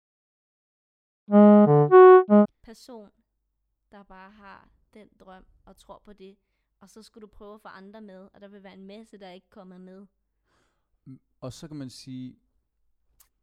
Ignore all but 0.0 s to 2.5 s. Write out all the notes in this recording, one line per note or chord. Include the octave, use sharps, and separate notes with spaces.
G#3
D3
F#4
G#3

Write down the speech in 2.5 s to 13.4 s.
person, der bare har den drøm og tror på det. Og så skulle du prøve at få andre med, og der vil være en masse, der ikke kommer med. Og så kan man sige,